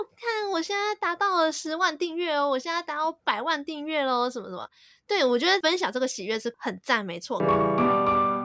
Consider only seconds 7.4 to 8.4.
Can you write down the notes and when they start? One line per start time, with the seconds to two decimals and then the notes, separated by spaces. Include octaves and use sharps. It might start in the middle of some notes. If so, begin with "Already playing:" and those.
Already playing: C#3 E3 G3
7.49 C#6
7.78 B2 G3 D6
8.07 D6